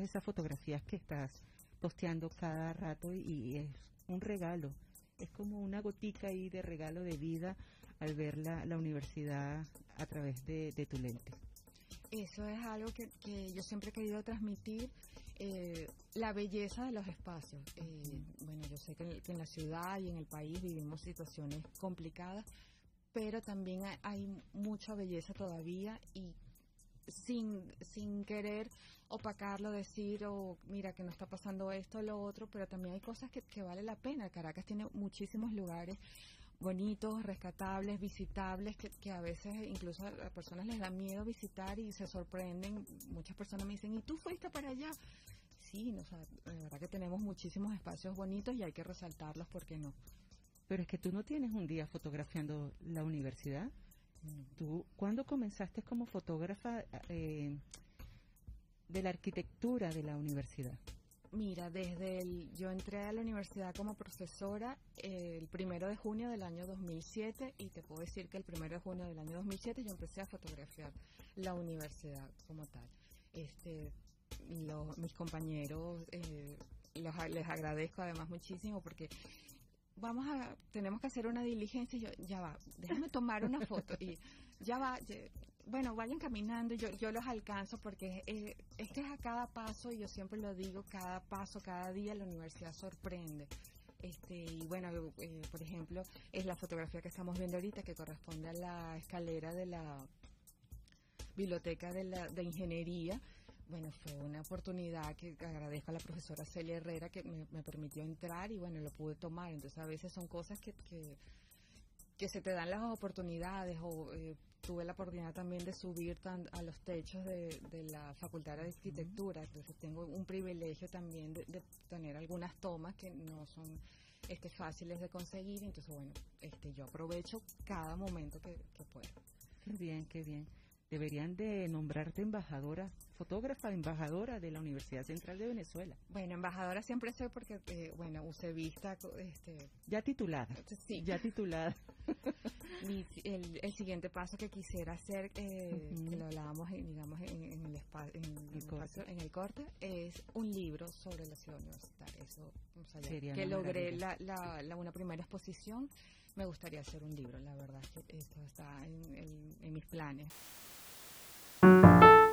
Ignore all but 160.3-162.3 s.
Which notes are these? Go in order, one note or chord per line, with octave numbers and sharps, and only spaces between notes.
F#3
A#1
A4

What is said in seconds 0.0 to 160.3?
esas fotografías que estás posteando cada rato y es un regalo. Es como una gotica ahí de regalo de vida al ver la, la universidad a través de, tu lente. Eso es algo que, que yo siempre he querido transmitir, eh, la belleza de los espacios. Eh, bueno, yo sé que en, la ciudad y en el país vivimos situaciones complicadas, pero también hay, mucha belleza todavía y sin, sin querer opacarlo, decir, o mira que no está pasando esto o lo otro, pero también hay cosas que, que vale la pena. Caracas tiene muchísimos lugares bonitos, rescatables, visitables, que, a veces incluso a las personas les da miedo visitar y se sorprenden. Muchas personas me dicen, ¿y tú fuiste para allá? Sí, no, la verdad que tenemos muchísimos espacios bonitos y hay que resaltarlos, ¿por qué no? Pero es que tú no tienes un día fotografiando la universidad. ¿Tú cuándo comenzaste como fotógrafa eh, de la arquitectura de la universidad? Mira, desde el, yo entré a la universidad como profesora el primero de junio del año 2007 y te puedo decir que el primero de junio del año 2007 yo empecé a fotografiar la universidad como tal. Este, mis compañeros eh, les agradezco además muchísimo porque vamos a, tenemos que hacer una diligencia y yo, ya va, déjame tomar una foto y ya va, bueno, vayan caminando, yo, yo los alcanzo porque es, es que es a cada paso y yo siempre lo digo, cada paso, cada día la universidad sorprende. Este, y bueno, eh, por ejemplo, es la fotografía que estamos viendo ahorita que corresponde a la escalera de la biblioteca de, la, de ingeniería bueno, fue una oportunidad que agradezco a la profesora Celia Herrera que me, permitió entrar y bueno, lo pude tomar. Entonces a veces son cosas que, que, se te dan las oportunidades o eh, tuve la oportunidad también de subir a los techos de, la Facultad de Arquitectura. Entonces tengo un privilegio también de, tener algunas tomas que no son este, fáciles de conseguir. Entonces bueno, este, yo aprovecho cada momento que, que puedo. Qué bien, qué bien deberían de nombrarte embajadora, fotógrafa embajadora de la Universidad Central de Venezuela. Bueno, embajadora siempre soy porque, eh, bueno, usé vista. Este, ya titulada. Sí. Ya titulada. el, siguiente paso que quisiera hacer, eh, que lo hablábamos, digamos, en, el, espacio, en, el corte, es un libro sobre la ciudad universitaria. Eso, que logré la, la, una primera exposición, me gustaría hacer un libro. La verdad que esto está en mis planes